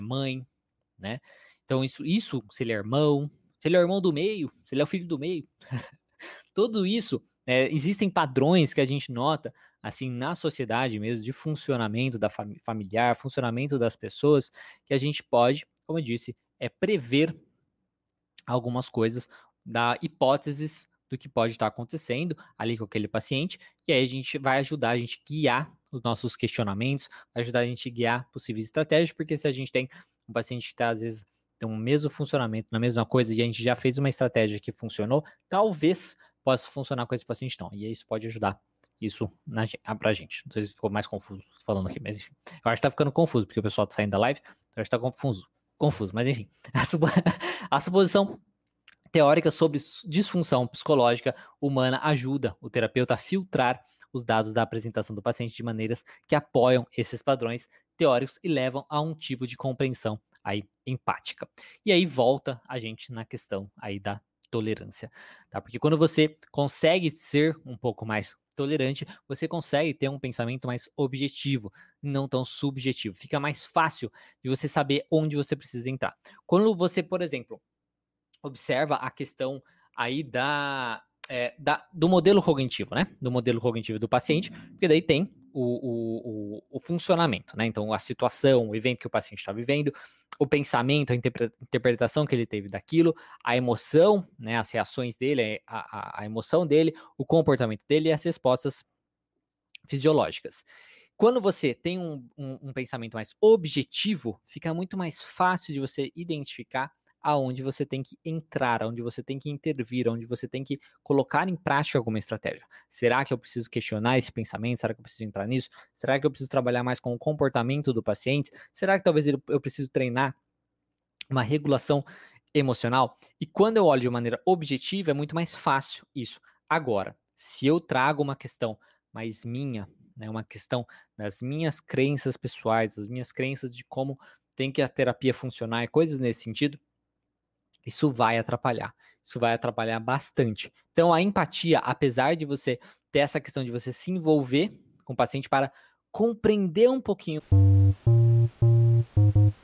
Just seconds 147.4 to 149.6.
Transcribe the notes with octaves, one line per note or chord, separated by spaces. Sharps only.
G2
A#2
A#2
G#2
G#2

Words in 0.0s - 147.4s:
é mãe, né? Então, isso, isso se ele é irmão, se ele é o irmão do meio, se ele é o filho do meio. Tudo isso, é, existem padrões que a gente nota, assim, na sociedade mesmo, de funcionamento da fam familiar, funcionamento das pessoas, que a gente pode, como eu disse, é prever algumas coisas, dar hipóteses do que pode estar acontecendo ali com aquele paciente, e aí a gente vai ajudar a gente guiar os nossos questionamentos, ajudar a gente guiar possíveis estratégias, porque se a gente tem um paciente que está, às vezes, tem o mesmo funcionamento, na mesma coisa, e a gente já fez uma estratégia que funcionou, talvez possa funcionar com esse paciente não. E isso pode ajudar isso na, pra gente. Não sei se ficou mais confuso falando aqui, mas enfim. Eu acho que tá ficando confuso, porque o pessoal tá saindo da live, eu acho que tá confuso. Confuso, mas enfim. A, supo, a suposição teórica sobre disfunção psicológica humana ajuda o terapeuta a filtrar os dados da apresentação do paciente de maneiras que apoiam esses padrões teóricos e levam a um tipo de compreensão aí empática. E aí volta a gente na questão aí da tolerância, tá? Porque quando você consegue ser um pouco mais tolerante, você consegue ter um pensamento mais objetivo, não tão subjetivo. Fica mais fácil de você saber onde você precisa entrar. Quando você, por exemplo, observa a questão aí da, é, da, do modelo cognitivo, né? Do modelo cognitivo do paciente, porque daí tem o, o, o, o funcionamento, né? Então, a situação, o evento que o paciente está vivendo, o pensamento, a interpretação que ele teve daquilo, a emoção, né, as reações dele, a, a, a emoção dele, o comportamento dele e as respostas fisiológicas. Quando você tem um, um, um, pensamento mais objetivo, fica muito mais fácil de você identificar aonde você tem que entrar, onde você tem que intervir, onde você tem que colocar em prática alguma estratégia. Será que eu preciso questionar esse pensamento? Será que eu preciso entrar nisso? Será que eu preciso trabalhar mais com o comportamento do paciente? Será que talvez eu preciso treinar uma regulação emocional? E quando eu olho de maneira objetiva, é muito mais fácil isso. Agora, se eu trago uma questão mais minha, né, uma questão das minhas crenças pessoais, das minhas crenças de como tem que a terapia funcionar e coisas nesse sentido, isso vai atrapalhar. Isso vai atrapalhar bastante. Então, a empatia, apesar de você ter essa questão de você se envolver com o paciente para compreender um pouquinho